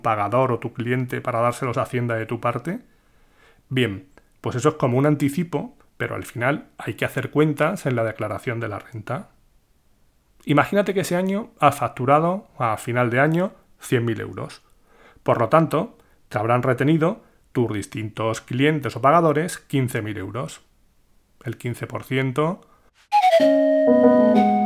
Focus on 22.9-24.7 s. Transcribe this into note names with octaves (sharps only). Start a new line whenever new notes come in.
G#5
F#5
E5
C#4 D#5
B3
B3
A3
G#3 F#5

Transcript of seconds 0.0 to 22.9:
pagador o tu cliente para dárselos a Hacienda de tu parte? Bien, pues eso es como un anticipo, pero al final hay que hacer cuentas en la declaración de la renta. Imagínate que ese año has facturado a final de año 100.000 euros. Por lo tanto, te habrán retenido tus distintos clientes o pagadores 15.000 euros el 15%